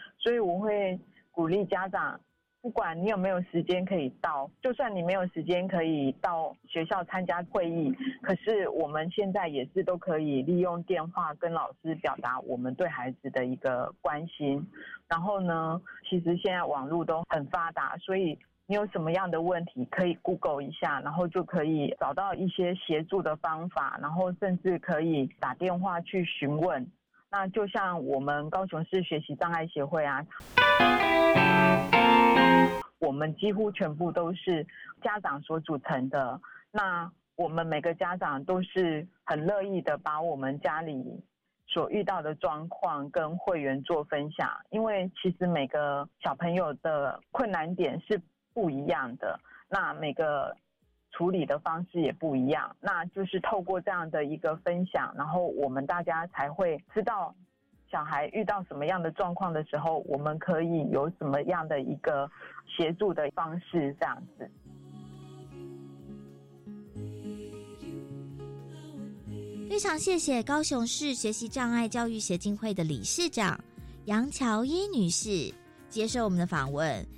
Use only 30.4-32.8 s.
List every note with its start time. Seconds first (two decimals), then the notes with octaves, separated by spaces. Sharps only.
30.58 B4 D5
30.80 B3 F4 G#4
31.00 E4 G4
31.35 C#3 F#3 E4 G4 A4
31.93 A#3 C4 F4 A4 A#4
32.35 F3 C4 G#4 C5 A#5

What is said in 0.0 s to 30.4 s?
所以我会鼓励家长。不管你有没有时间可以到，就算你没有时间可以到学校参加会议，可是我们现在也是都可以利用电话跟老师表达我们对孩子的一个关心。然后呢，其实现在网络都很发达，所以你有什么样的问题可以 Google 一下，然后就可以找到一些协助的方法，然后甚至可以打电话去询问。那就像我们高雄市学习障碍协会啊，